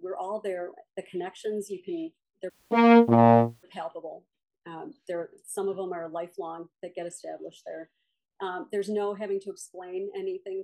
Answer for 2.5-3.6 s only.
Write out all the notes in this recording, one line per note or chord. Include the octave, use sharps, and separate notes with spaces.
A#3
A#2